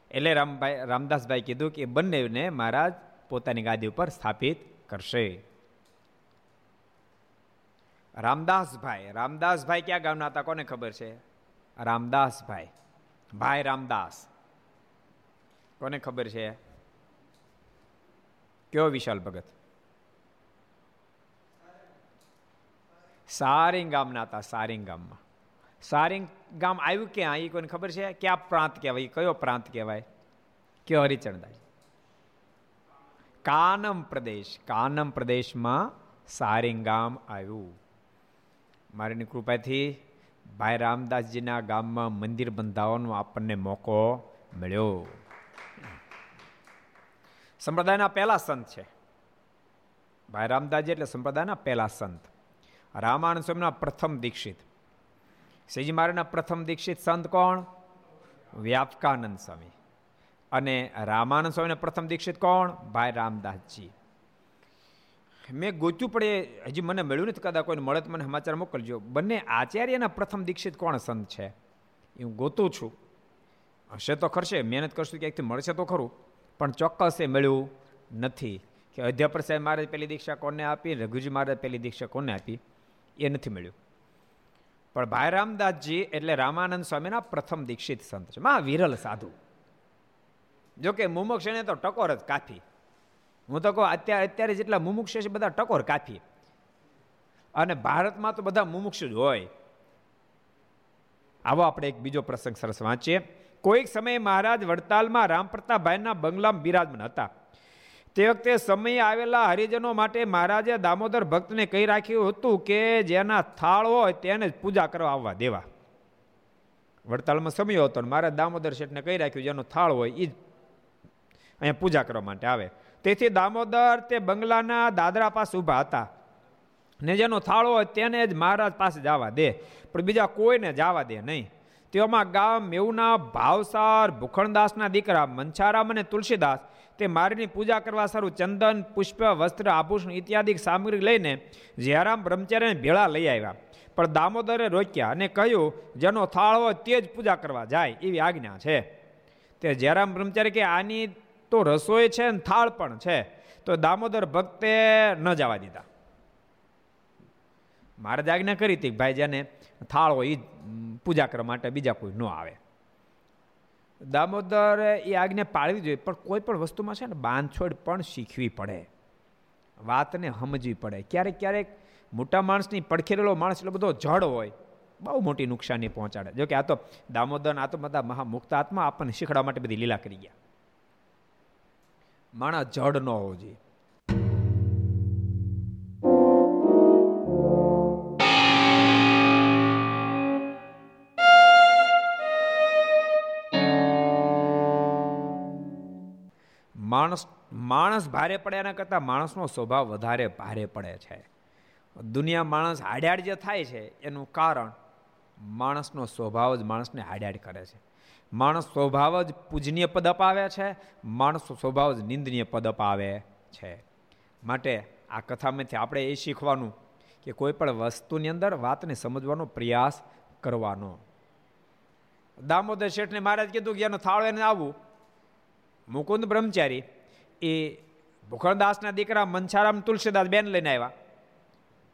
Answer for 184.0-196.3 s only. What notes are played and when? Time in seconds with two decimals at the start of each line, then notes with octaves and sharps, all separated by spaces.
184.09 A1 F#2
186.03 F#3 B3 C4 D4 F4 F#4
186.60 G#3 A#3 D#4 E4 F#4 D#5
187.26 D2 F3
188.20 C#4 G4
191.20 F5
192.22 D#5
193.53 F#2 D3 C#4 D#4